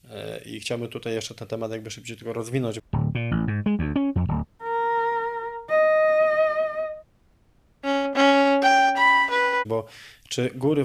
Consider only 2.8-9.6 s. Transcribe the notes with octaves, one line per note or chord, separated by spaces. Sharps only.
D1
A#2
A1
G#2
G#3
D2
C#4
F2
D1
A#4
D#5
C#4
C#4
G5
B5
B4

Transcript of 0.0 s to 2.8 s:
e, i chciałbym tutaj jeszcze ten temat jakby szybciej tylko rozwinąć,